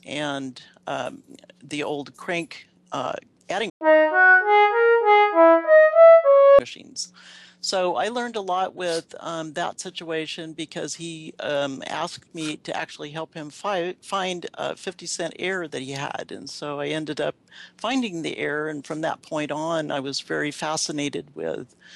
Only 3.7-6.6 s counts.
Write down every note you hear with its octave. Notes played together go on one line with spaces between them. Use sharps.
D#4
F#4
G#4
A#4
G#4
E4
D#5
E5
C#5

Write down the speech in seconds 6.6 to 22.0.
machines. So I learned a lot with um, that situation because he um, asked me to actually help him fi- find a 50 cent error that he had. And so I ended up finding the error. And from that point on, I was very fascinated with